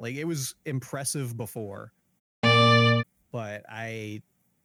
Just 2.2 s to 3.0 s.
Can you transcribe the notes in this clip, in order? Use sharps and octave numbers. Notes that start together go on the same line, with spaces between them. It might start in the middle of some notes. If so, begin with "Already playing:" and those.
A#2 D5